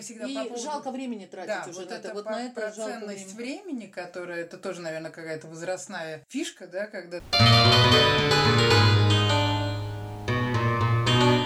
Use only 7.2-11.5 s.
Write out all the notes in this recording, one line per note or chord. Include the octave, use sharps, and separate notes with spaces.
D5 F5
A#2
D#5
D5 F5
B2
B4 D#5
B2
D3 B4 D#5
D3
G#4 B4
A#2
A#4
G#2 G#4 B4
D#4
D4
B2
A#2
A#2
B2 D#4
D4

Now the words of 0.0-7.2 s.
всегда И по поводу... жалко времени тратить да, уже вот на это. это. Вот по, на это про жалко ценность времени. времени, которая, это тоже, наверное, какая-то возрастная фишка, да, когда